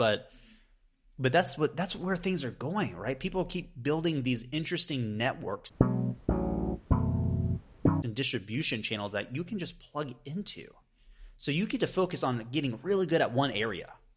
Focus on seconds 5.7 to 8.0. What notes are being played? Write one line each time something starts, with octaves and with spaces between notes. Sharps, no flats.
B2 F#3 G#3
A1 D2 F#3
G#1 F2 B2 A3
F#2 D#3 F#3 C#4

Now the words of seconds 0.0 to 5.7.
but but that's what that's where things are going right people keep building these interesting networks